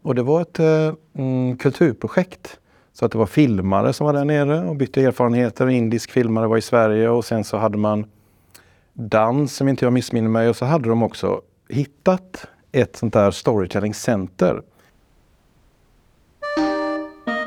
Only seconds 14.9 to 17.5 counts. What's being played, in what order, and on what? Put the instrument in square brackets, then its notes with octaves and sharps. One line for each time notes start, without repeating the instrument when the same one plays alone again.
[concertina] D5
[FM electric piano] D#4 G4
[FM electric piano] A#3 [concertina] D#5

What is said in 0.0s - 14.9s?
Och det var ett eh, mm, kulturprojekt. Så att det var filmare som var där nere och bytte erfarenheter. En indisk filmare var i Sverige och sen så hade man dans, som inte jag missminner mig. Och så hade de också hittat ett sånt där storytelling center.